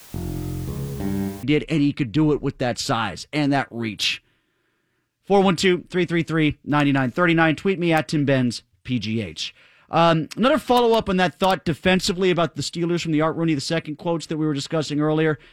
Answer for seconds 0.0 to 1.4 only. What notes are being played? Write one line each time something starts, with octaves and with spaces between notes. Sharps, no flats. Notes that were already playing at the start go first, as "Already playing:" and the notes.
F1
C#2
G2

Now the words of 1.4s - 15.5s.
did and he could do it with that size and that reach. 412-333-9939. Tweet me at Tim Benz PGH. Um, another follow up on that thought defensively about the Steelers from the Art Rooney II quotes that we were discussing earlier.